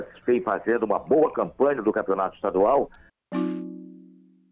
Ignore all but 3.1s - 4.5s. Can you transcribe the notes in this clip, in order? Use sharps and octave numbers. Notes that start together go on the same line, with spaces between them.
F#3 C4 D#4 F4